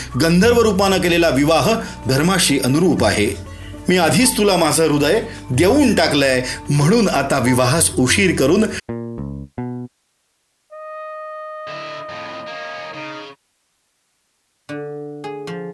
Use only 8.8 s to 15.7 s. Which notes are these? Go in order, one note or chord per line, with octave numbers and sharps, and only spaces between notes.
A#2
C#2
B2
D#5
D3 E4
F2 A2
A#3 C#4
C#3 D#4
D3
G#4
F3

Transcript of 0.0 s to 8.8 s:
गंधर्व रूपानं केलेला विवाह धर्माशी अनुरूप आहे. मी आधीच तुला माझं हृदय देऊन टाकलंय. म्हणून आता विवाहास उशीर करून